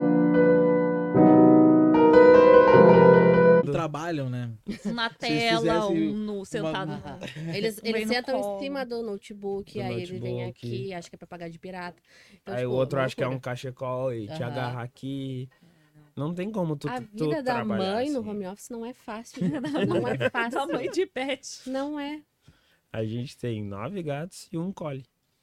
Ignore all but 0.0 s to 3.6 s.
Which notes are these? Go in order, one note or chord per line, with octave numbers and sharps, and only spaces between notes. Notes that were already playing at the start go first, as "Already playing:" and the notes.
Already playing: D3 F3 A#3 D4 B4
B4
C3 D#3 F#3 B3 D#4
A#4
B4
C5
B4
A#4
C3 F3 G#3 B4
A#4
B4
B4
B4